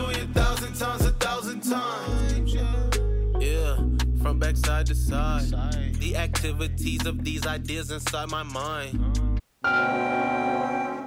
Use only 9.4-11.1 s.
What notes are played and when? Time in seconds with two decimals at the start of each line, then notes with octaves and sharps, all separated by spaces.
9.64 D2 B2 C4 C#4 G5 F6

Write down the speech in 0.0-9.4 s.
From backside to side. The activities of these ideas inside my mind.